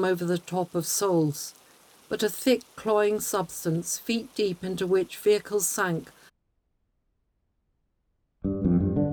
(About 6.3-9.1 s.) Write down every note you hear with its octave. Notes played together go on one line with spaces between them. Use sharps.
G2
F2
G2
D3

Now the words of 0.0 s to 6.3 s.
over the top of soles, but a thick, cloying substance, feet deep into which vehicles sank